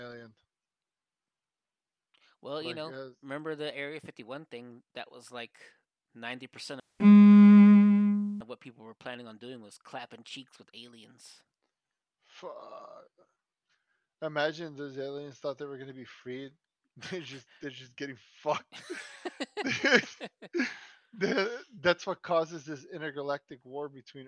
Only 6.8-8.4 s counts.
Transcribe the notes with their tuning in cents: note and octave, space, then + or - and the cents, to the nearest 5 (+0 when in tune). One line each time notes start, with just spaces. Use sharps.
G#3 -20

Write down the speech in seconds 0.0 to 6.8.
alien. Well, you know, uh, remember the Area 51 thing? That was like 90%